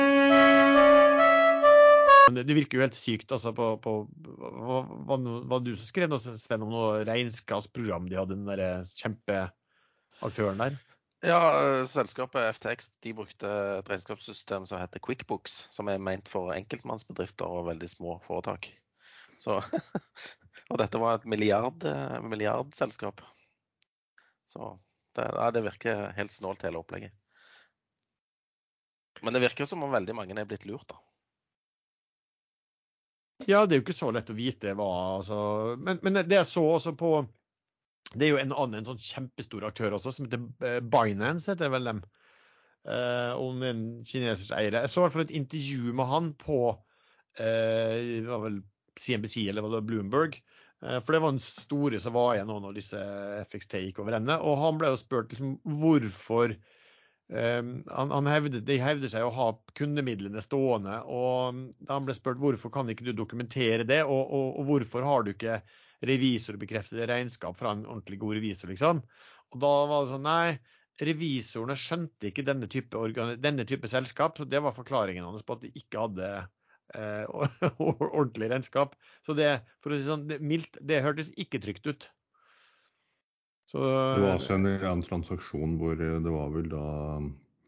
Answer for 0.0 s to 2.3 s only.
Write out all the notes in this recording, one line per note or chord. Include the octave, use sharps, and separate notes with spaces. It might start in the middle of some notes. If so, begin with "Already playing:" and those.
Already playing: C#4
E5
D5
E5
D5
C#5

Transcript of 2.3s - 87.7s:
Men det, virker jo helt sykt. altså på, på hva, hva, hva du som skrev noe, Sven, om noe regnskapsprogram de hadde, den der kjempeaktøren der? Ja, selskapet FTX de brukte et regnskapssystem som heter QuickBooks, som er ment for enkeltmannsbedrifter og veldig små foretak. Så, og dette var et milliard, milliardselskap. Så det, det virker helt snålt, hele opplegget. Men det virker som om veldig mange er blitt lurt, da. Ja, det er jo ikke så lett å vite hva altså. men, men, det jeg så også på Det er jo en annen en sånn kjempestor aktør også, som heter eh, Binance, heter det vel dem. Eh, om en kinesers eier. Jeg så i hvert fall et intervju med han på eh, det var vel CNBC eller var det Bloomberg. Uh, for det var den store som var igjen nå når disse FXT gikk over ende. Og han ble jo spurt liksom, hvorfor Um, han, han hevde, de hevder seg å ha kundemidlene stående, og han ble spurt hvorfor kan ikke du dokumentere det, og, og, og hvorfor har du ikke revisorbekreftede regnskap fra en ordentlig god revisor, liksom. Og da var det sånn, nei, revisorene skjønte ikke denne type, denne type selskap, så det var forklaringen hans på at de ikke hadde eh, ordentlig regnskap. Så det, for å si sånn, det, mildt, det hørtes ikke trygt ut. Så, det var også en en transaksjon hvor det var vel da